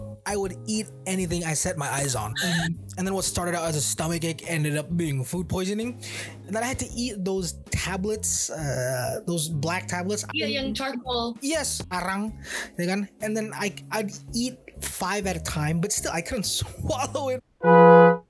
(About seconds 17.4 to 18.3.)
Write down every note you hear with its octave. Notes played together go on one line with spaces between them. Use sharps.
F3 F4 G#4 B4